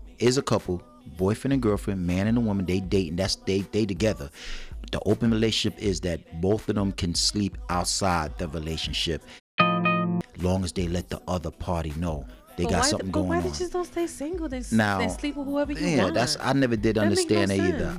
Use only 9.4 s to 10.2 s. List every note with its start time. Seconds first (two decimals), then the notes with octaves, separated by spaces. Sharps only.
9.60 A2 F3 D#5
9.85 D#5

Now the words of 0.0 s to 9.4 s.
is a couple, boyfriend and girlfriend, man and a woman, they dating. That's they they together. The open relationship is that both of them can sleep outside the relationship